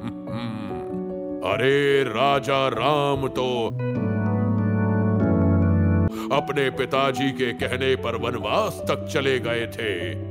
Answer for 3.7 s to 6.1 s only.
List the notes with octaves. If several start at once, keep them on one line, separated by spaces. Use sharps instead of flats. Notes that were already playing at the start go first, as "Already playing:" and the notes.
Already playing: B2
B4
G#2 F#3 A3 D4
B3
D4
F#2 E3 A3 C#4
C#4
D4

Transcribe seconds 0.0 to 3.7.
अरे राजा राम तो